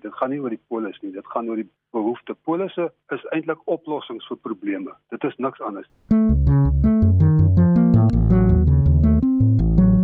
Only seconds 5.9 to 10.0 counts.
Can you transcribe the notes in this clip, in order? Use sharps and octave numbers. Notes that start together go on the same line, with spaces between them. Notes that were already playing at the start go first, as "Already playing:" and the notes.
A3
C#2
C#3
C#2
A3
F#2
D#3
F#2
F3
A#3
A2
A1
F#3
D#2
C#3
D#2
A3
C4
A2
A1
F#3